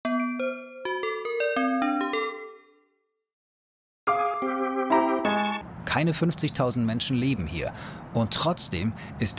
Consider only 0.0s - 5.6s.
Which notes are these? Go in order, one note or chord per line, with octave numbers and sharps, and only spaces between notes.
B3
D7
C5
F#4
A4
A#4
D5
C4
D4
G4
A4
G#4 F5 D6 F6
C4 G4
E4 A#5
G#3 A5 C#6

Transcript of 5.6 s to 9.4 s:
Keine 50.000 Menschen leben hier und trotzdem ist